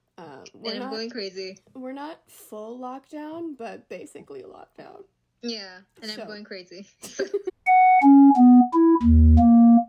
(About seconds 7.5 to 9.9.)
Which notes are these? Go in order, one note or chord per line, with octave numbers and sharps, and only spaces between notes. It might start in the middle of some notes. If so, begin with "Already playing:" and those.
F#5
C#4
B3
E4
D#2
A#3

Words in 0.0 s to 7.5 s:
We're and I'm not, going crazy. We're not full lockdown, but basically a lockdown. Yeah, and so. I'm going crazy.